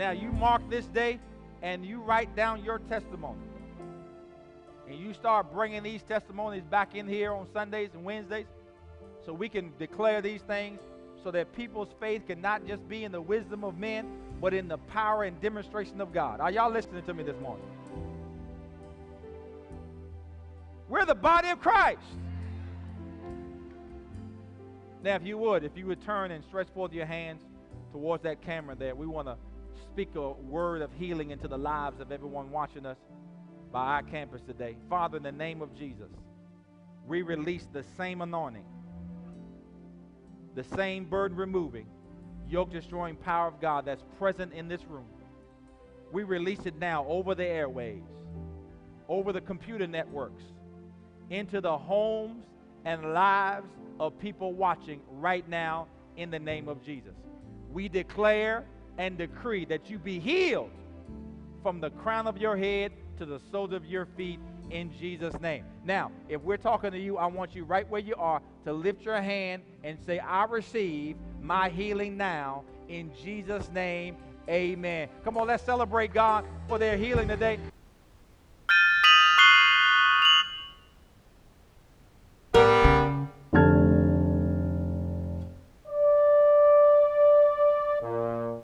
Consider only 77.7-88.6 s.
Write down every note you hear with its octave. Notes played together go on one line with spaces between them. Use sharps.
F6 G6 A6 D#7
D#6 B6 D#7 F7 F#7
C#6 F#6 C7 G7
F7 F#7
A2 G3 B3 A#4
C#3
F1 D3 A3 A5 F6 G#6
D5
A#2